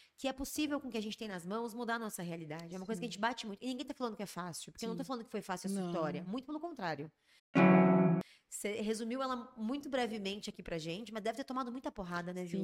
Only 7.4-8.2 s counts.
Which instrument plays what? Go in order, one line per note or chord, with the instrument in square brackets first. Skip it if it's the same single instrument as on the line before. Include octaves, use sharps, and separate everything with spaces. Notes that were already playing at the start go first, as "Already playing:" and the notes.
[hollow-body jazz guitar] E3 F#3 C#4